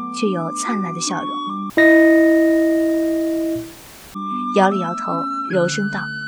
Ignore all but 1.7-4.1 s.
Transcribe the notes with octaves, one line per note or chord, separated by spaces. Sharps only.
E4 D#5 A#6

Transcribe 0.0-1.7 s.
却又灿烂的笑容，